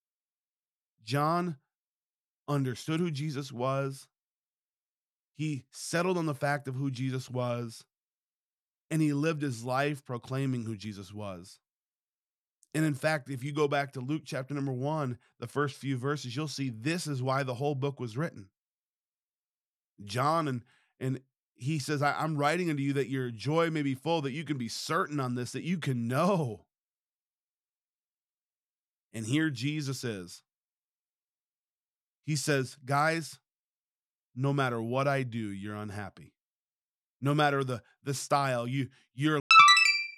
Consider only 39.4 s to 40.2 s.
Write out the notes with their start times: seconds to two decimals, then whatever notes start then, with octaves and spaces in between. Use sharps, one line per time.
39.51 E6
39.59 D6
39.68 B6
39.77 E7
39.85 D7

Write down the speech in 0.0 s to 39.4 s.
John understood who Jesus was. He settled on the fact of who Jesus was, and he lived his life proclaiming who Jesus was. And in fact, if you go back to Luke chapter number one, the first few verses, you'll see this is why the whole book was written. John and and he says, I, am writing unto you that your joy may be full, that you can be certain on this, that you can know. And here Jesus is. He says, Guys, no matter what I do, you're unhappy. No matter the the style, you you're